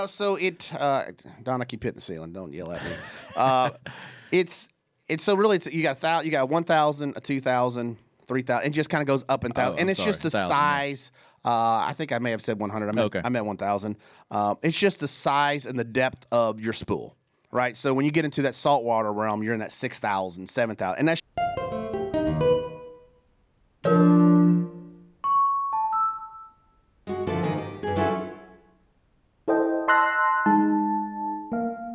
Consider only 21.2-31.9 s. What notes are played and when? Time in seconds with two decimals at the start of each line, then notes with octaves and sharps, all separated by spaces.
21.38 F5
21.57 C5
21.72 A3
21.94 G4
22.14 D#4
22.27 D#2
22.41 B4
23.85 F3 D4 A#4 C#5
25.24 C#6
25.73 A5
25.93 E6
27.07 G#3 F#4
27.27 D3 F3 A#3 E4 A4
27.42 G#2 D#3 A#3
27.58 G4
27.83 G2 G#4
27.96 F#3 C#4 E4 F4 A4
29.48 E4 A4 C5 D#5 G5
29.88 D#5 A5 C6 E6 F#6 A#6
30.46 G#3 D#4 A5
31.52 A#3 F5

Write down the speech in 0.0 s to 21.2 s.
So it, uh, Don, I keep hitting the ceiling. Don't yell at me. uh, it's it's so really it's you got a thousand, you got a one thousand, a two thousand, three thousand. It just kind of goes up and down, Oh, and it's just the sorry, 1,000, yeah. size. Uh, I think I may have said 100. I meant, Okay. I meant 1,000. Um, it's just the size and the depth of your spool, right? So when you get into that saltwater realm, you're in that 6,000, 7,000, and that's